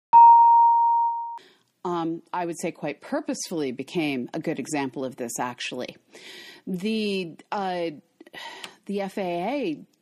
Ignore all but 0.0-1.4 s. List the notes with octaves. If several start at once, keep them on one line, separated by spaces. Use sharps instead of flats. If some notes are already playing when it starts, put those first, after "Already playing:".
A#5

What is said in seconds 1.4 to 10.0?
Um, I would say quite purposefully became a good example of this. Actually, the uh, the FAA